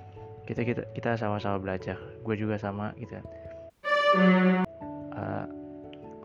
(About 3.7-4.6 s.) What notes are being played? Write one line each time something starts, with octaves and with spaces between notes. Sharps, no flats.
D5
F#3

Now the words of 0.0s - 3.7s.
Kita kita kita sama-sama belajar. Gue juga sama gitu